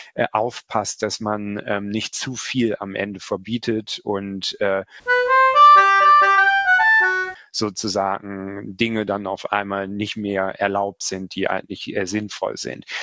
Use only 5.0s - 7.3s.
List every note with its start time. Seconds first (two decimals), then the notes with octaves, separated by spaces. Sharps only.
5.08 B4
5.28 C5
5.55 D5
5.76 G4
6.01 D5
6.22 G4
6.37 G5
6.66 F#5
6.79 A5
7.02 F#4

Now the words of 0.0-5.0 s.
äh, aufpasst, dass man ähm, nicht zu viel am Ende verbietet und äh,